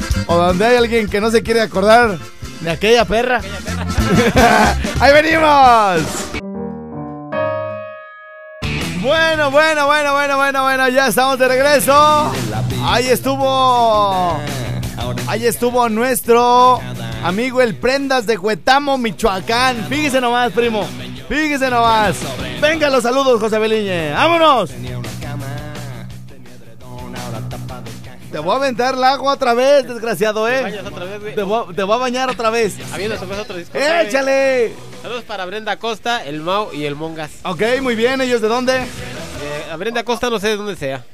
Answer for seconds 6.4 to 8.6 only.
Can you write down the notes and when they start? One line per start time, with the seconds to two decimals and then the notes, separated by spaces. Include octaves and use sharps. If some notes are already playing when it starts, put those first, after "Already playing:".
Already playing: G3
6.54 D#2
6.92 D3
7.32 G#2 C#5 D#5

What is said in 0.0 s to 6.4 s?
O donde hay alguien que no se quiere acordar de aquella perra. ¡Ahí venimos!